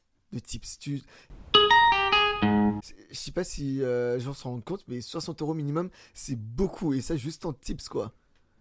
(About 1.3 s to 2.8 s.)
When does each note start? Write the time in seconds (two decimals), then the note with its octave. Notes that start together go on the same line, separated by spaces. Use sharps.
1.55 G#4
1.71 A#5
1.92 G4
2.12 G#4
2.42 G#2